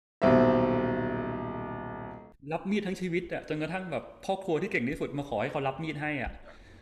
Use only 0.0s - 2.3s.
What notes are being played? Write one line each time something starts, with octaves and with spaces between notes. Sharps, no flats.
D#1 B1 C4 E5